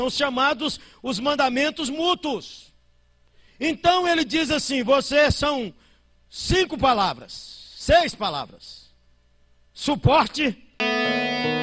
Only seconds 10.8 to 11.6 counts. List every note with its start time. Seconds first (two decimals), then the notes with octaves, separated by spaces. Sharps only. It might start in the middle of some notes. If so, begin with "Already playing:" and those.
Already playing: A3 B3
11.05 D#2
11.44 D#3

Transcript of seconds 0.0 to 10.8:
São os chamados os mandamentos mútuos. Então ele diz assim: vocês são cinco palavras, seis palavras: suporte,